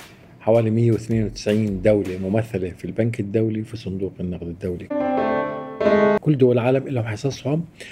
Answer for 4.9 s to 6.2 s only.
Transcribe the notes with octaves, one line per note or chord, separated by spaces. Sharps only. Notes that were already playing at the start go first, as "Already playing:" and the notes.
Already playing: C4 D4
C4
A3
A3
G#3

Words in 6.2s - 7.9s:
كل دول العالم لهم حصصهم